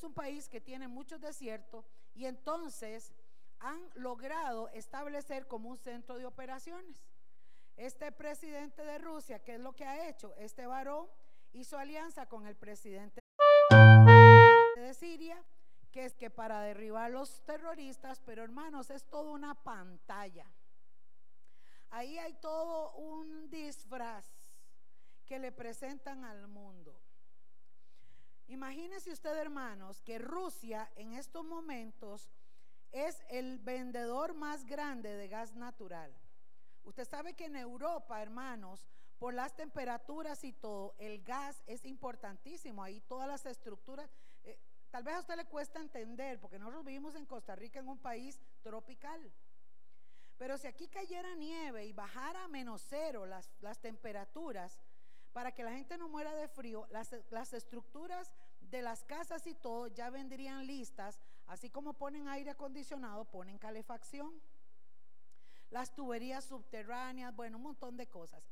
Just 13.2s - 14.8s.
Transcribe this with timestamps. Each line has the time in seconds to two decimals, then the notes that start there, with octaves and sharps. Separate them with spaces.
13.40 D5
13.71 A2 G5
14.07 A#4